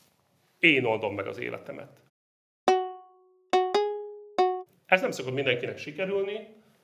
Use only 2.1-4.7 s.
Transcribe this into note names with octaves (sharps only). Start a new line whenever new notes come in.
F#4
F#4
G#4
F#4